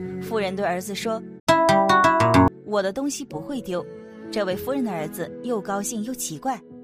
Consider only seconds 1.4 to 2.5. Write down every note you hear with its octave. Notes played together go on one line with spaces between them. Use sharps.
E4
G3
F#4
E4
A#2
F#2